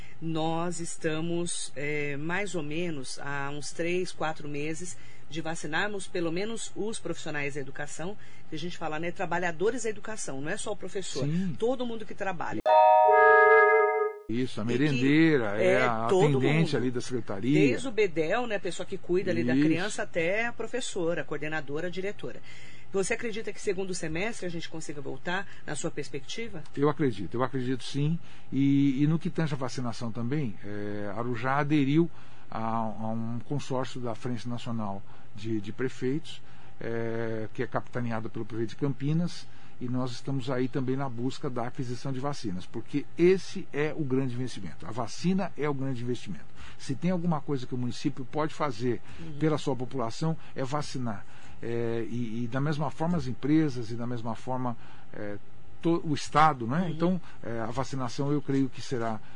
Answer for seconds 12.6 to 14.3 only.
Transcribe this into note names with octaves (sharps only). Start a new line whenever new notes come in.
D#5 F#5 A#5
G#4 A4